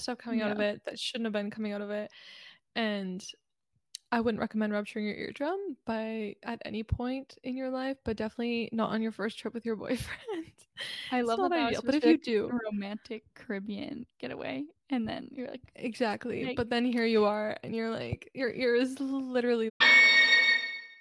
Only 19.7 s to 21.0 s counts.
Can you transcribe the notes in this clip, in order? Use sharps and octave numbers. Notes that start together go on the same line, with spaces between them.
A#6 C#7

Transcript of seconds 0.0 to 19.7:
stuff coming out of it that shouldn't have been coming out of it and I wouldn't recommend rupturing your eardrum by at any point in your life, but definitely not on your first trip with your boyfriend. I love that ideal, but if you do, romantic Caribbean getaway, and then you're like, exactly. But then here you are, and you're like, your ear is literally